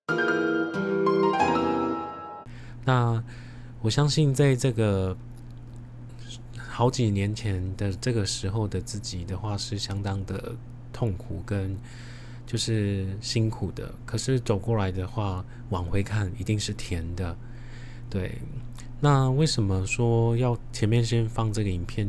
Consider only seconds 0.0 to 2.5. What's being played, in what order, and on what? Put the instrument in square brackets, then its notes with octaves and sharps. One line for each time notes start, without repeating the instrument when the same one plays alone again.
[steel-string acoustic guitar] E3 A#3 F4 G#4 [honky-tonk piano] F6
[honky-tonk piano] G6
F6
[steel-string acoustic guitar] G2 E3 G3
[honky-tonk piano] C6
A#5
G5
[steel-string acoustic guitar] E2 C3 E3 A#3 C#4 [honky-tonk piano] G#5
[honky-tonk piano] A#5
E6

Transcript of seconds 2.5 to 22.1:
那我相信，在这个好几年前的这个时候的自己的话，是相当的痛苦跟就是辛苦的。可是走过来的话，往回看一定是甜的。对，那为什么说要前面先放这个影片？